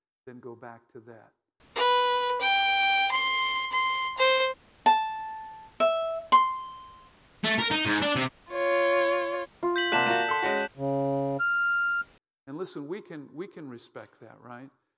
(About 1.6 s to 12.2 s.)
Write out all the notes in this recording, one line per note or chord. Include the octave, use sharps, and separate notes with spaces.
B4
G5
C6
C6
C5
A5
E5
C6
A3
A#4
D#4
G#2
D4
C3
F4 C#5
F4
G6 B6 F#7
C3 A#3 D5 F#5 A5 F#6 B6 E7
A#3 F4 F#4
A4 C6
G#3 C#4 F#4
C#3
F6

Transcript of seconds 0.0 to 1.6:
then go back to that.